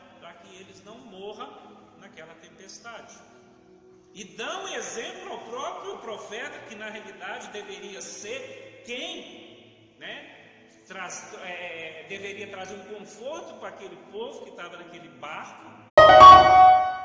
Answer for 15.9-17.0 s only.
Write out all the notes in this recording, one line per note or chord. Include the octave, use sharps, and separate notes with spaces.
D#5
F#5
C#6
F#5